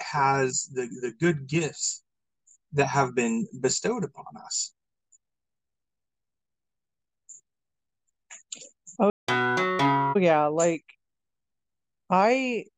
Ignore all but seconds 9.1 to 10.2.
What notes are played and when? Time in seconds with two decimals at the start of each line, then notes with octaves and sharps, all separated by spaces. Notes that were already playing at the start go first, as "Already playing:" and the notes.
9.28 B2
9.57 F#3
9.79 C#3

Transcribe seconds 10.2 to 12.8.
yeah, like I